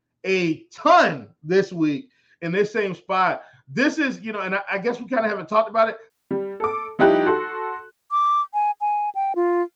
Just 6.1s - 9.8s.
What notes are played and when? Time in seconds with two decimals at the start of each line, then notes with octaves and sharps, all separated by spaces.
6.31 G3
6.60 A4 D6
6.99 F3 G3 D#4 E4 G4 F#6
7.26 F#4 A4 C6
8.11 D6
8.54 G#5
8.81 G#5
9.15 G5
9.36 F4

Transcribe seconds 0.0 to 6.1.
a ton this week in this same spot. This is, you know, and I, I guess we kind of haven't talked about it.